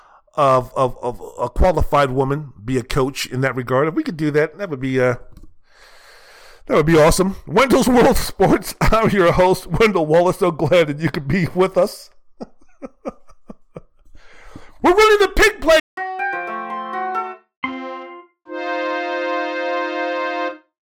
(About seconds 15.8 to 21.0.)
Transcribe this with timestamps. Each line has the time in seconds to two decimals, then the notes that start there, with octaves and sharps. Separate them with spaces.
15.97 F#4
16.19 G5
16.33 F3
16.47 A3
16.70 C6
16.93 F#4
17.15 A4
17.64 C4 F4 C6
18.48 D#4 F4 C5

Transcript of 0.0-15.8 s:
of, of, of a qualified woman be a coach in that regard. If we could do that, that would be uh, That would be awesome. Wendell's World Sports. I'm your host, Wendell Wallace. So glad that you could be with us. We're running the pick play.